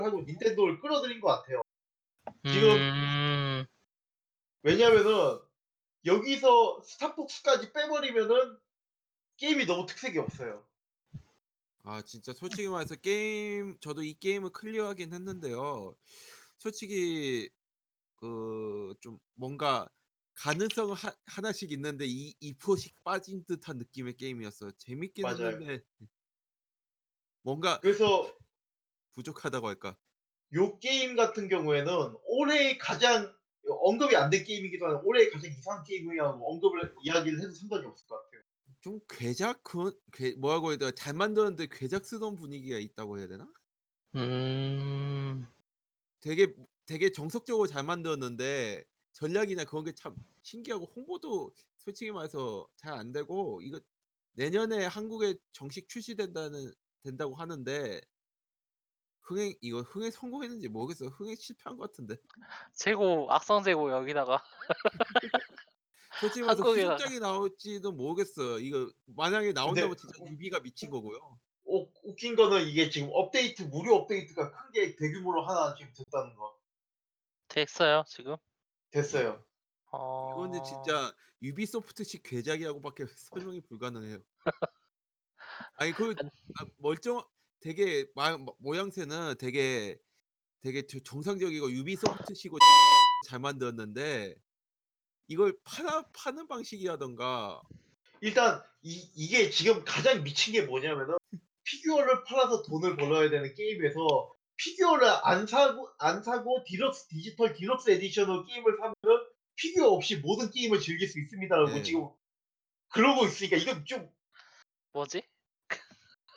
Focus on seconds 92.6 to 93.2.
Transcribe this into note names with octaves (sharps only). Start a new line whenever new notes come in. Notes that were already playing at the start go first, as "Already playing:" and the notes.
Already playing: B5